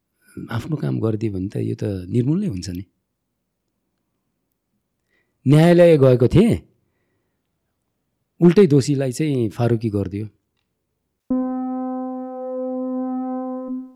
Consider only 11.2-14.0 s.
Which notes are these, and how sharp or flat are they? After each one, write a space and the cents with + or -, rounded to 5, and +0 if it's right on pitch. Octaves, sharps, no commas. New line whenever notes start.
C4 -35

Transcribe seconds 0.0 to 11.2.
आफ्नो काम गरिदियो भने त यो त निर्मूल नै हुन्छ नि। न्यायालय गएको थिएँ उल्टै दोषीलाई चाहिँ फारुकी गरिदियो।